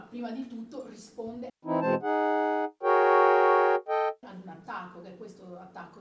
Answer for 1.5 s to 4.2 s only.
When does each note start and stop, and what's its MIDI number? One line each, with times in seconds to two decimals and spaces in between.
1.65 1.80 52
1.65 1.80 60
1.65 1.80 63
1.65 1.80 64
1.81 1.95 47
1.81 1.95 52
1.81 1.95 56
1.81 1.95 60
1.81 1.95 72
1.81 1.95 81
2.03 2.65 63
2.03 2.65 68
2.03 2.65 78
2.83 3.75 66
2.83 3.75 68
2.83 3.75 70
2.83 3.75 73
2.83 3.75 79
3.89 4.08 69
3.89 4.08 75
3.89 4.08 79